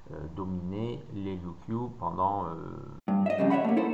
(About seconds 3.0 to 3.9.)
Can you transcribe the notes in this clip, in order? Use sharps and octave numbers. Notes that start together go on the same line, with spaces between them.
G2
D#5 E5
F2 C#3 G3
C#5 D5 E5 F#5 B5
A3 A#3
D#4 E4 A4 C5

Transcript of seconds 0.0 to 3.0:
dominé les Ryukyu pendant